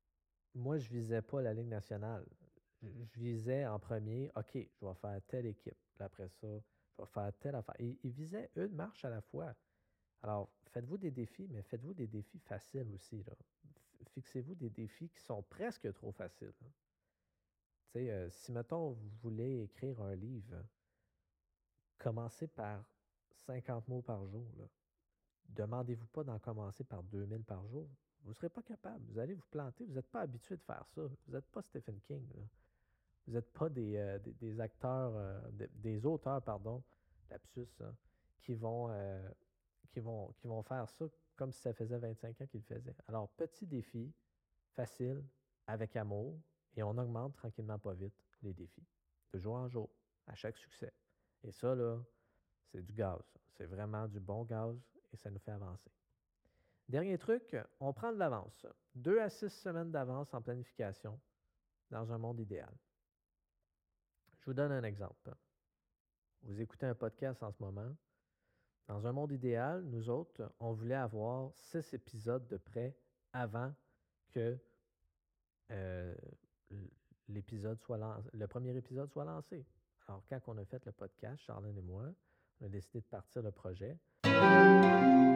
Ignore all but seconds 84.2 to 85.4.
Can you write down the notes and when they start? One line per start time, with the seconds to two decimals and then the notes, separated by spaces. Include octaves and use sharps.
84.24 E3 C#4 B4
84.40 F#3 G4
84.83 F4 G4 F5
85.01 C3